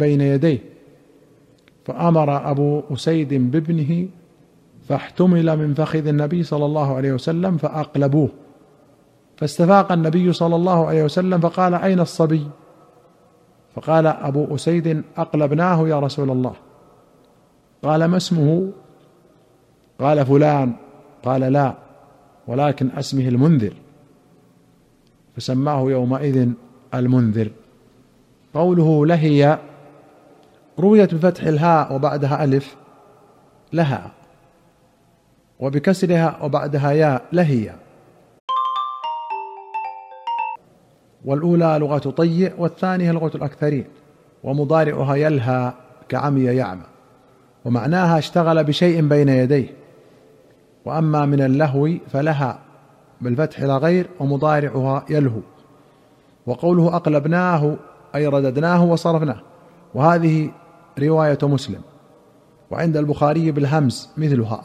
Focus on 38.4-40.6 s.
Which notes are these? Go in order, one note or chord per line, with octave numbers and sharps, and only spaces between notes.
C5 C6
D6
C6
G5 D6
D#5 A#5
G4 A5
G5
A5
C5 G5
C5
A#5
C5 A5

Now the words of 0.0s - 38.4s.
بين يديه فأمر أبو أسيد بابنه فاحتمل من فخذ النبي صلى الله عليه وسلم فأقلبوه. فاستفاق النبي صلى الله عليه وسلم فقال أين الصبي؟ فقال أبو أسيد أقلبناه يا رسول الله. قال ما اسمه؟ قال فلان. قال لا ولكن اسمه المنذر. فسماه يومئذ المنذر. قوله لهي رويت بفتح الهاء وبعدها ألف لها وبكسرها وبعدها ياء لهي.